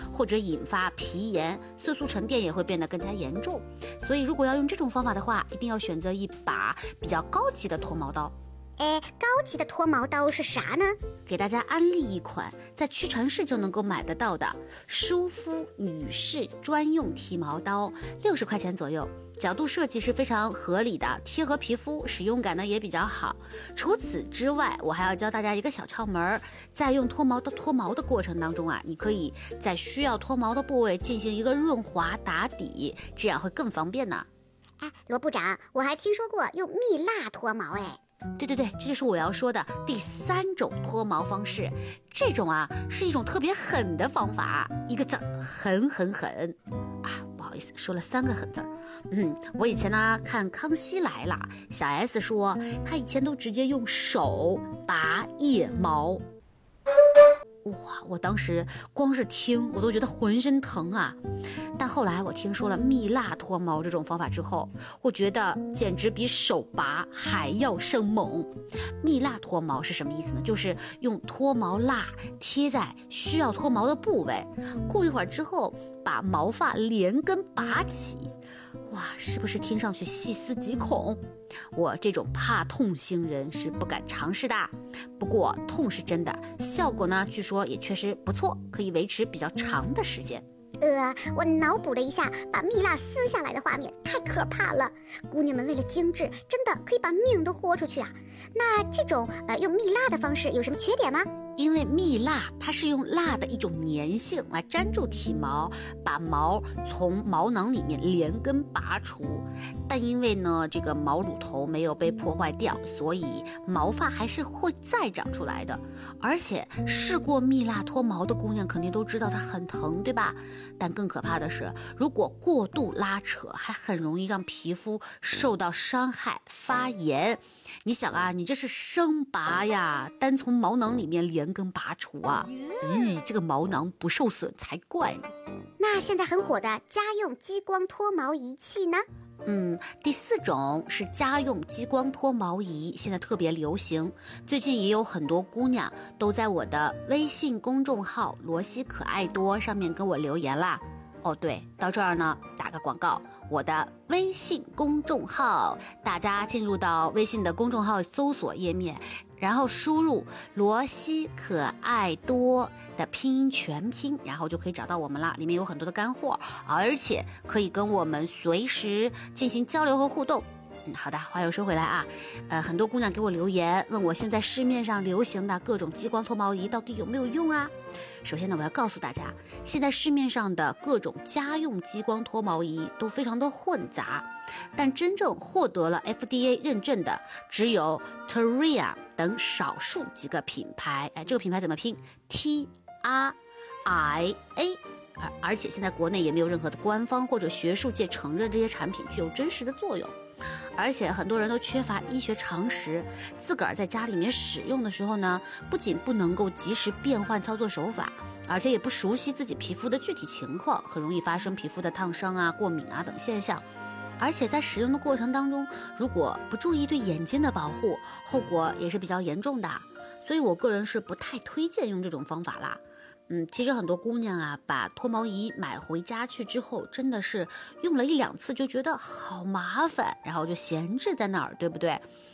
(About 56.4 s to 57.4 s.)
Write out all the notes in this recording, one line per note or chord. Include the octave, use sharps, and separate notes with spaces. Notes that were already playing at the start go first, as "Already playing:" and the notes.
C#5
D5
D5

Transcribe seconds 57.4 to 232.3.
哇，我当时光是听我都觉得浑身疼啊！但后来我听说了蜜蜡脱毛这种方法之后，我觉得简直比手拔还要生猛。蜜蜡脱毛是什么意思呢？就是用脱毛蜡贴在需要脱毛的部位，过一会儿之后把毛发连根拔起。哇，是不是听上去细思极恐？我这种怕痛星人是不敢尝试的。不过痛是真的，效果呢，据说也确实不错，可以维持比较长的时间。呃，我脑补了一下把蜜蜡撕下来的画面，太可怕了。姑娘们为了精致，真的可以把命都豁出去啊。那这种呃用蜜蜡的方式有什么缺点吗？因为蜜蜡它是用蜡的一种粘性来粘住体毛，把毛从毛囊里面连根拔除。但因为呢这个毛乳头没有被破坏掉，所以毛发还是会再长出来的。而且试过蜜蜡脱毛的姑娘肯定都知道它很疼，对吧？但更可怕的是，如果过度拉扯，还很容易让皮肤受到伤害、发炎。你想啊，你这是生拔呀，单从毛囊里面连根拔除啊！咦，这个毛囊不受损才怪呢。那现在很火的家用激光脱毛仪器呢？嗯，第四种是家用激光脱毛仪，现在特别流行。最近也有很多姑娘都在我的微信公众号“罗西可爱多”上面跟我留言啦。哦，对，到这儿呢，打广告，我的微信公众号，大家进入到微信的公众号搜索页面，然后输入“罗西可爱多”的拼音全拼，然后就可以找到我们啦。里面有很多的干货，而且可以跟我们随时进行交流和互动。嗯，好的，话又说回来啊，呃，很多姑娘给我留言，问我现在市面上流行的各种激光脱毛仪到底有没有用啊？首先呢，我要告诉大家，现在市面上的各种家用激光脱毛仪都非常的混杂，但真正获得了 FDA 认证的只有 Teria 等少数几个品牌。哎，这个品牌怎么拼？T R I A。而而且现在国内也没有任何的官方或者学术界承认这些产品具有真实的作用。而且很多人都缺乏医学常识，自个儿在家里面使用的时候呢，不仅不能够及时变换操作手法，而且也不熟悉自己皮肤的具体情况，很容易发生皮肤的烫伤啊、过敏啊等现象。而且在使用的过程当中，如果不注意对眼睛的保护，后果也是比较严重的。所以我个人是不太推荐用这种方法啦。嗯，其实很多姑娘啊，把脱毛仪买回家去之后，真的是用了一两次就觉得好麻烦，然后就闲置在那儿，对不对？